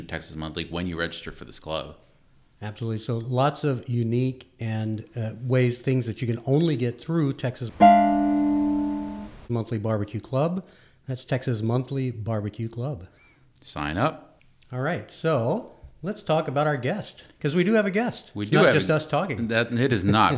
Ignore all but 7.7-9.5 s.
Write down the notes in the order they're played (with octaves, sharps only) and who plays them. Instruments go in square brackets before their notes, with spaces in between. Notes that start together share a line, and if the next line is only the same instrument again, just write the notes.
[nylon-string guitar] G#3 D4 E5 F5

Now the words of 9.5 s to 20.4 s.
Monthly Barbecue Club. That's Texas Monthly Barbecue Club. Sign up. All right. So let's talk about our guest because we do have a guest. We it's do not just a- us talking. That it is not.